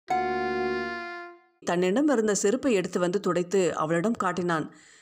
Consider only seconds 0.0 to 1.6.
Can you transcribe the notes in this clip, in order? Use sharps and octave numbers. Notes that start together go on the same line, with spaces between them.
D2 A#3 F4 F#4 F#5